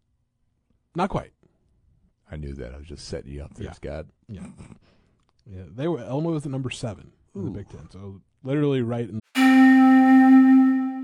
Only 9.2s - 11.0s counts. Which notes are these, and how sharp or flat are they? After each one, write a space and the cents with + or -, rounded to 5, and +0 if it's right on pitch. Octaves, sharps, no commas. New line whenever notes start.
C4 +5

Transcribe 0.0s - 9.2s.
not quite. I knew that. I was just setting you up there, Yeah. Scott. Yeah, yeah. They were Illinois was at number seven in the Big Ten, so literally right in